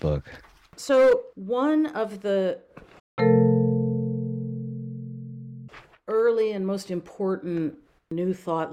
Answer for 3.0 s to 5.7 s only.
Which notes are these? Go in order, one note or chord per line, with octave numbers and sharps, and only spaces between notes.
C3 F3 A3 A4 A#4